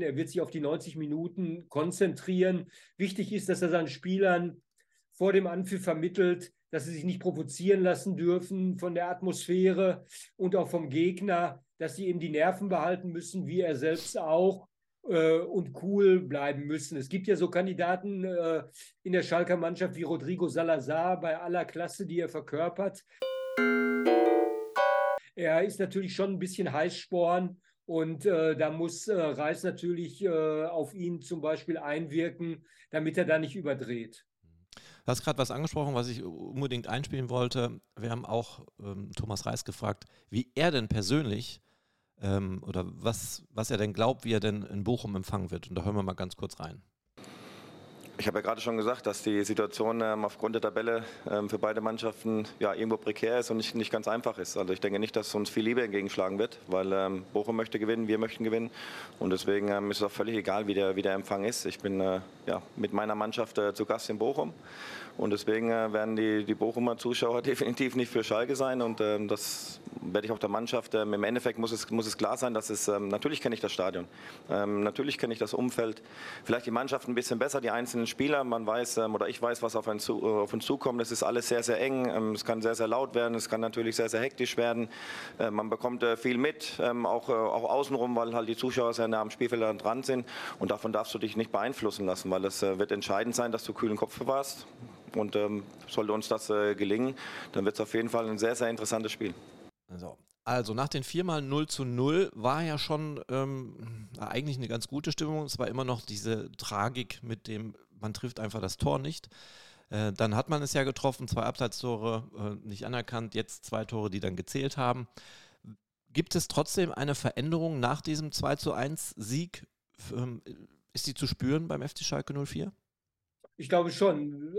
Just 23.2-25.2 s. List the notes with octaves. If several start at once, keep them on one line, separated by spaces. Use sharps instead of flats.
C5
B3 G#4 F6 G6 C7
E4 F4 A#4 C5 D5 F#5
A4
C#5 D5 G5 B5 C#6 F#6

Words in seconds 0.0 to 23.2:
Er wird sich auf die 90 Minuten konzentrieren. Wichtig ist, dass er seinen Spielern vor dem Anpfiff vermittelt, dass sie sich nicht provozieren lassen dürfen von der Atmosphäre und auch vom Gegner, dass sie eben die Nerven behalten müssen, wie er selbst auch äh, und cool bleiben müssen. Es gibt ja so Kandidaten äh, in der Schalker Mannschaft wie Rodrigo Salazar bei aller Klasse, die er verkörpert.